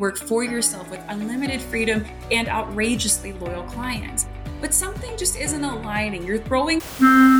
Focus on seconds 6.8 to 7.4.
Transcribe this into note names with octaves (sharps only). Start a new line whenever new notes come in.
C4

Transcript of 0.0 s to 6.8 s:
work for yourself with unlimited freedom and outrageously loyal clients. But something just isn't aligning. You're throwing